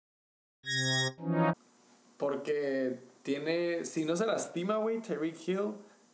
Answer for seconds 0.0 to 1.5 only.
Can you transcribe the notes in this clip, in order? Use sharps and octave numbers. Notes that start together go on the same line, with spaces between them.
C3 G#6 A#6
E3 F3 C#4 D#4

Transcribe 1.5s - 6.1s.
Porque tiene, si no se lastima, güey, Tyreek Hill,